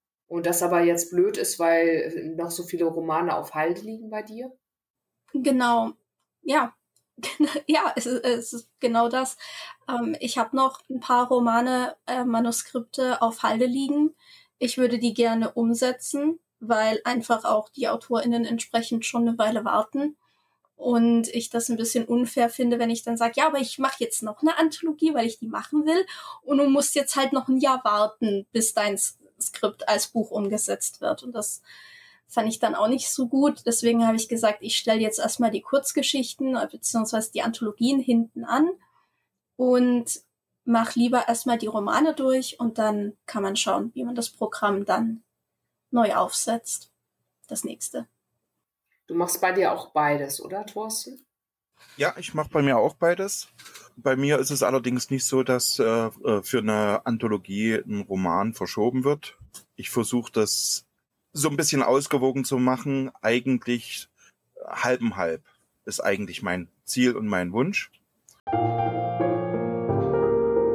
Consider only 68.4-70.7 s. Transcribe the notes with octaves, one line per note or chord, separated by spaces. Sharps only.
G5
A#2 F5
G5
F3 F5
F3 C#5
A#3
C#2 G4
A#4
A#3 G#4
F3 A#4